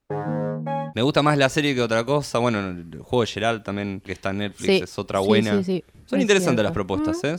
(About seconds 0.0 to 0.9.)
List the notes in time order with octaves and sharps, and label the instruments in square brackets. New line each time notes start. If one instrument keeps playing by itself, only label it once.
[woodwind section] G#2 [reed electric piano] D3 G#4
[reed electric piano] D#3 A#3
[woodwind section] C#4 G#5